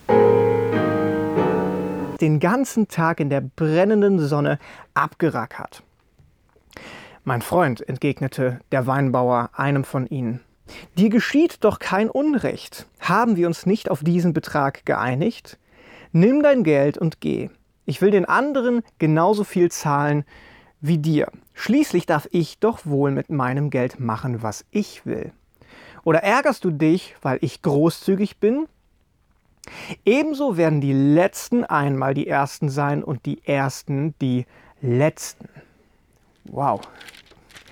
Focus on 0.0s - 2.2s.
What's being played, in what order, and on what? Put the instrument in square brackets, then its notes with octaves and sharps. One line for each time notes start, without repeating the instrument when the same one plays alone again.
[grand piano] A2 F#3 A3 C4 [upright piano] G#4 A#4
[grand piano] G#2 D#3 F#3 A#3 D#4
[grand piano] F#2 D3 F#3 B3 D4 [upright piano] A4
[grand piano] C#3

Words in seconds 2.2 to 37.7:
den ganzen Tag in der brennenden Sonne abgerackert. Mein Freund, entgegnete der Weinbauer einem von ihnen, dir geschieht doch kein Unrecht. Haben wir uns nicht auf diesen Betrag geeinigt? Nimm dein Geld und geh. Ich will den anderen genauso viel zahlen wie dir. Schließlich darf ich doch wohl mit meinem Geld machen, was ich will. Oder ärgerst du dich, weil ich großzügig bin? Ebenso werden die Letzten einmal die Ersten sein und die Ersten die Letzten. Wow.